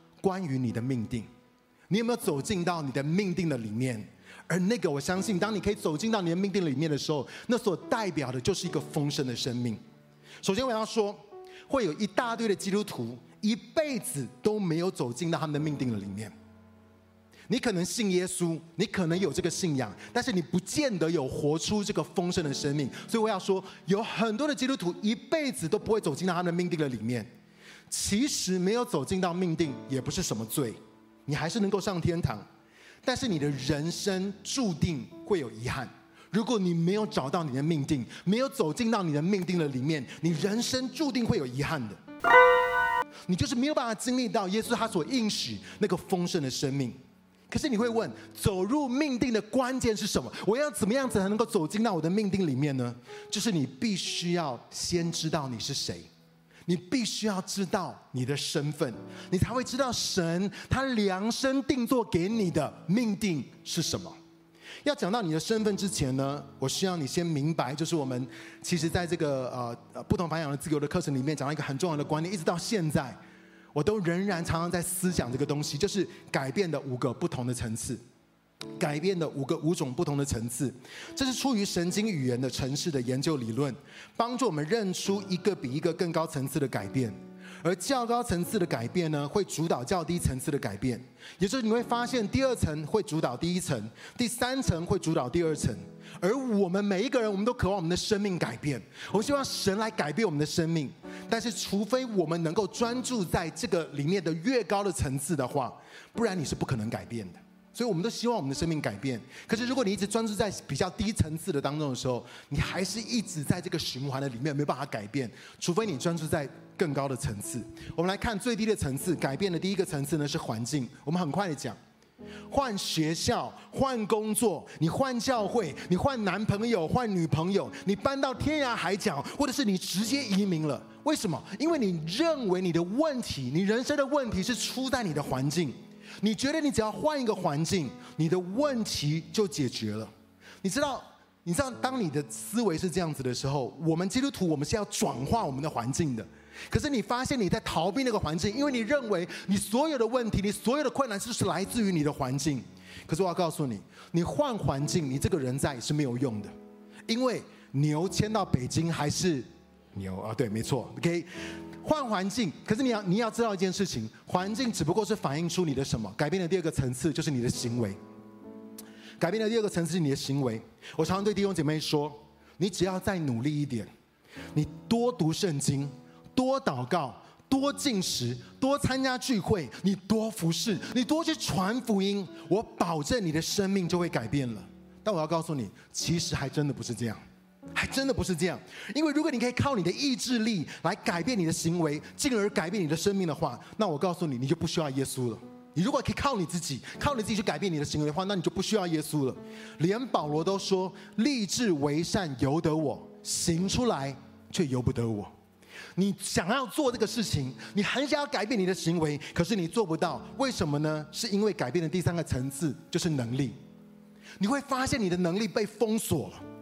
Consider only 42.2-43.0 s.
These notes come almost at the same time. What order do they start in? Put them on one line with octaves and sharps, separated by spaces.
F5 D6 A#5 B4